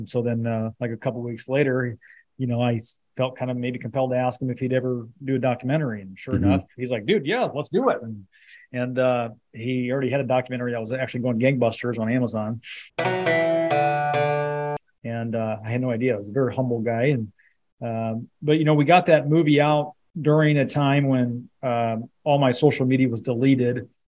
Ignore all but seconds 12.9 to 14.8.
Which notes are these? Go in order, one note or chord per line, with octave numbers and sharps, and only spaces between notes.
E3
F#3
E3
D3
D3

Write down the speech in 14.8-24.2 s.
And uh, I had no idea. I was a very humble guy. And um, but you know, we got that movie out during a time when um, all my social media was deleted.